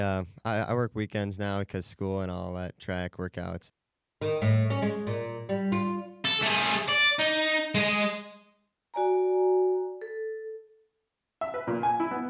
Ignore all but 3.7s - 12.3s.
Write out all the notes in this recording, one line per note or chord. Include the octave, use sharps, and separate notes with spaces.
D#3
A2
C#4
G#3
A#2
G3
F4
A4
A3 G#4
D5
D#4
G#3 D#5
F#4 D5 G#5 A#5
A4
E5
B4
A#2
G#5
E4
B3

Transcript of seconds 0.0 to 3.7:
uh, I I work weekends now because school and all that track workouts